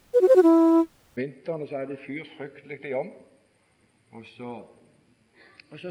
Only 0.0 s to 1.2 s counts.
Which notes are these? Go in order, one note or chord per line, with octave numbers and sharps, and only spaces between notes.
B4
F#4
C5
F#4
E4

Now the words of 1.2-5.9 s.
vinteren, og så hadde det fyrt fryktelig om. Og så, og så